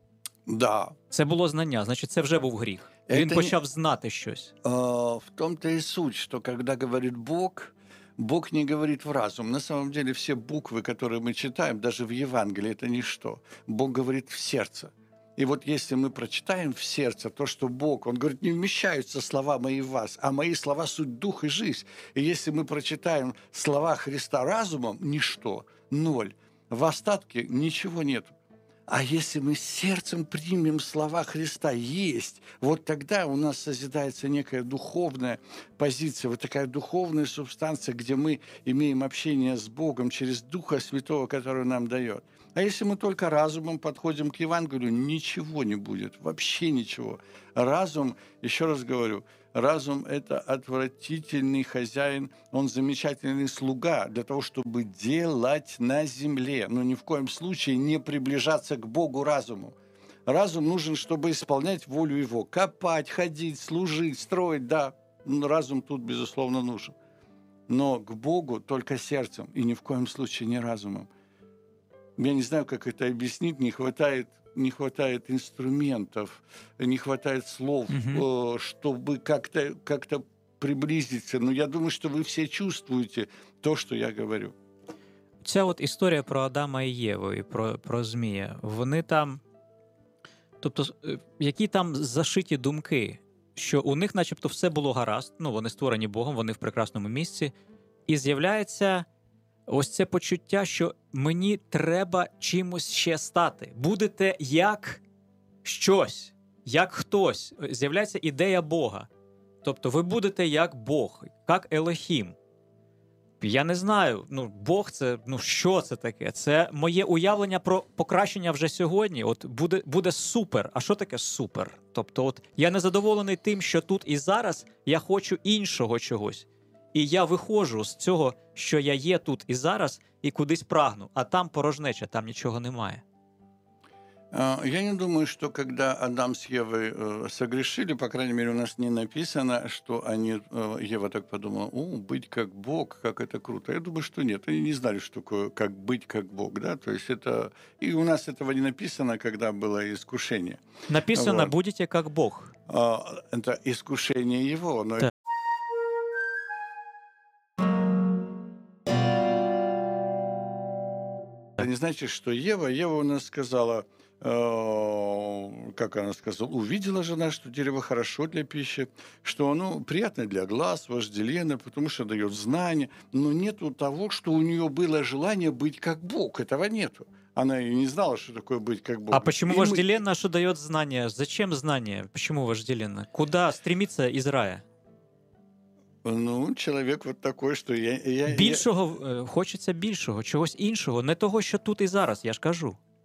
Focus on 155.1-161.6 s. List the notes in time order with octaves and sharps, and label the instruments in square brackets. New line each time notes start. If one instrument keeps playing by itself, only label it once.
[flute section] A#5
A#4
G6
G#6
G#5
[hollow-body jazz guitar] F#3 G#3 A#3
[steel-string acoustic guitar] B2 G3 F4 D5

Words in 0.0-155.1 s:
Да. Це було знання, значить, це вже був гріх. Він почав знати щось. А, В том-то и суть, что когда говорит Бог, Бог не говорит в разум. На самом деле все буквы, которые мы читаем, даже в Евангелии, это ничто. Бог говорит в сердце. И вот если мы прочитаем в сердце то, что Бог, Он говорит, не вмещаются слова мои в вас, а мои слова суть дух и жизнь. И если мы прочитаем слова Христа разумом, ничто, ноль. В остатке ничего нет. А если мы сердцем примем слова Христа есть, вот тогда у нас созидается некая духовная позиция, вот такая духовная субстанция, где мы имеем общение с Богом через Духа Святого, который нам дает. А если мы только разумом подходим к Евангелию, ничего не будет, вообще ничего. Разум, еще раз говорю, разум– это отвратительный хозяин, он замечательный слуга для того, чтобы делать на земле, но ни в коем случае не приближаться к Богу разуму. Разум нужен, чтобы исполнять волю его, копать, ходить, служить, строить, да, разум тут, безусловно, нужен. Но к Богу только сердцем и ни в коем случае не разумом. Я не знаю, как это объяснить, не хватает не хватает инструментов, не хватает слов, угу. чтобы как-то как приблизиться. Но я думаю, что вы все чувствуете то, что я говорю. Ця от історія про Адама і Єву і про, про Змія, вони там. Тобто, які там зашиті думки, що у них, начебто, все було гаразд, ну вони створені Богом, вони в прекрасному місці, і з'являється ось це почуття, що мені треба чимось ще стати. Будете як щось, як хтось. З'являється ідея Бога. Тобто, ви будете як Бог, як Елохім. Я не знаю, ну Бог це ну що це таке? Це моє уявлення про покращення вже сьогодні. От буде буде супер. А що таке супер? Тобто, от я не задоволений тим, що тут і зараз я хочу іншого чогось. І я виходжу з цього, що я є тут і зараз, і кудись прагну, а там порожнеча, там нічого немає. Я не думаю, что когда Адам с Евой э, согрешили, по крайней мере, у нас не написано, что они, э, Ева так подумала, о, быть как Бог, как это круто. Я думаю, что нет. Они не знали, что такое, как быть как Бог. Да? То есть это... И у нас этого не написано, когда было искушение. Написано, вот. будете как Бог. Это искушение его, но да.